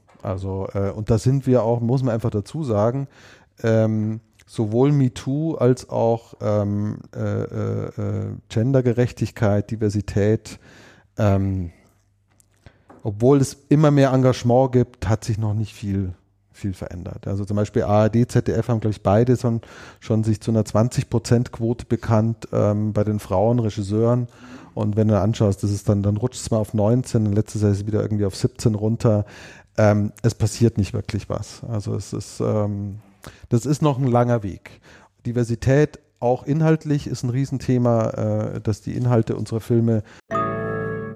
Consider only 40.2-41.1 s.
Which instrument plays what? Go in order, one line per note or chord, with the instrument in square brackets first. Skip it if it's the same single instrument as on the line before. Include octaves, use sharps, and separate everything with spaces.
[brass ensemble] A1 [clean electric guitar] D2 A2 G3 [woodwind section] A4 C#5 [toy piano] E5 D#6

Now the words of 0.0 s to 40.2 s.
Also, äh, und da sind wir auch, muss man einfach dazu sagen, ähm, sowohl MeToo als auch ähm, äh, äh, äh, Gendergerechtigkeit, Diversität, ähm, obwohl es immer mehr Engagement gibt, hat sich noch nicht viel viel verändert. Also zum Beispiel ARD, ZDF haben, glaube ich, beide schon, schon sich zu einer 20-Prozent-Quote bekannt ähm, bei den Frauen, Regisseuren. Und wenn du anschaust, das ist dann, dann rutscht es mal auf 19 und letztes Jahr ist es wieder irgendwie auf 17 runter. Ähm, es passiert nicht wirklich was. Also es ist, ähm, das ist noch ein langer Weg. Diversität auch inhaltlich ist ein Riesenthema, äh, dass die Inhalte unserer Filme